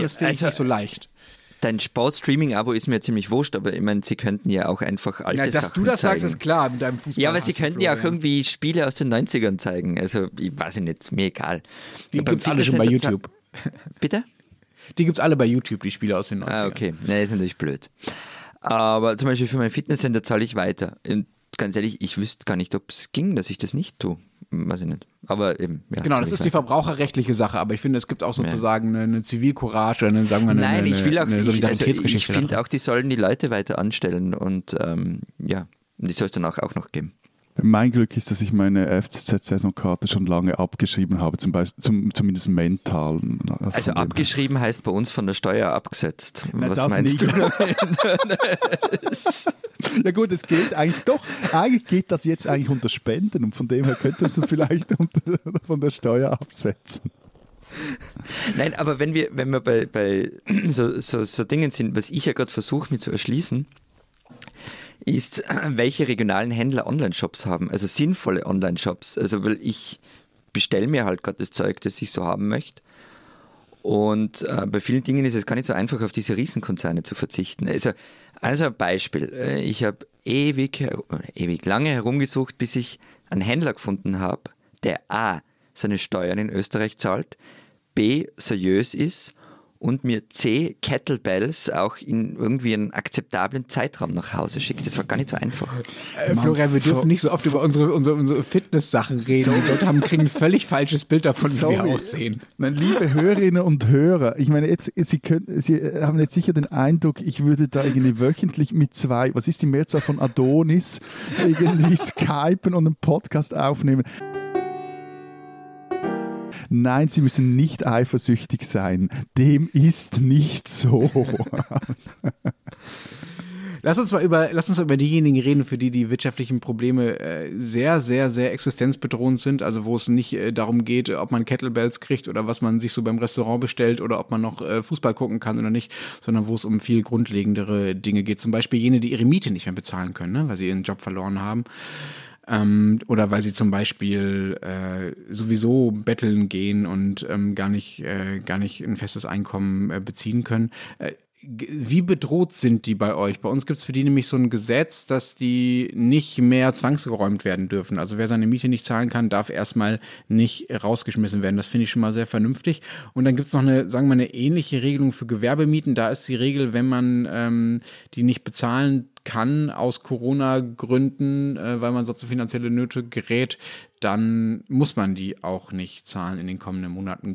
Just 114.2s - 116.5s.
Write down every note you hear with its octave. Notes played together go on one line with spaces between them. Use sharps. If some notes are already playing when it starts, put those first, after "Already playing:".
Already playing: D3 G4
G4
F#4
F#4
E3 G3 A#3 G4